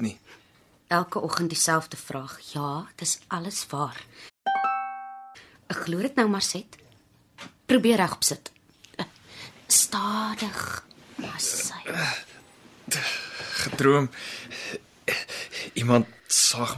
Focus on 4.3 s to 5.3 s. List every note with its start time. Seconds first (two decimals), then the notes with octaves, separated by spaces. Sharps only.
4.46 G5
4.55 C#6
4.64 E6